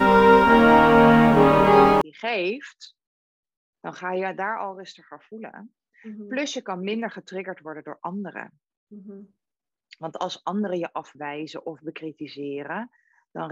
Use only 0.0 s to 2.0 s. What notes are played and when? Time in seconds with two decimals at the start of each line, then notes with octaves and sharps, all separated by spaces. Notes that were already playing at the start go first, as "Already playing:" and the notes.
Already playing: G3 C4 A#4
0.45 D#3 A#3 C#4
1.32 D#3 G3 C#4 G#4
1.62 G#4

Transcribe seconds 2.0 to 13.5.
die geeft, dan ga je daar al rustiger voelen. Mhm. Plus je kan minder getriggerd worden door anderen. Mhm. Want als anderen je afwijzen of bekritiseren, dan